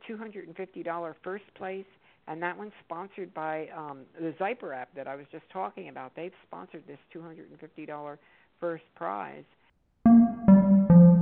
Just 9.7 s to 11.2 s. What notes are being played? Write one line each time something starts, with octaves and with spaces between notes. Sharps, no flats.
A#3
G3
F3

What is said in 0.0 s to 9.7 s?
$250 first place, and that one's sponsored by um, the Xypper app that I was just talking about. They've sponsored this $250 first prize,